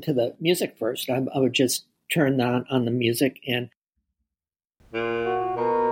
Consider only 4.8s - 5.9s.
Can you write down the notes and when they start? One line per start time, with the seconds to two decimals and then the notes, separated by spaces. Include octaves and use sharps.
4.94 A#2
5.25 F#4
5.56 B2 A#4